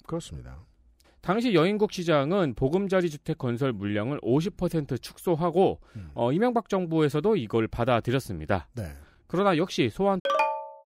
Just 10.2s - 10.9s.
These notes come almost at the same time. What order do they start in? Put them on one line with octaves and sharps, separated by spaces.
C#5 D6 D#5 A5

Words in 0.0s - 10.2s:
그렇습니다. 당시 여인국 시장은 보금자리 주택 건설 물량을 50% 축소하고 어, 이명박 정부에서도 이걸 받아들였습니다. 네. 그러나 역시 소환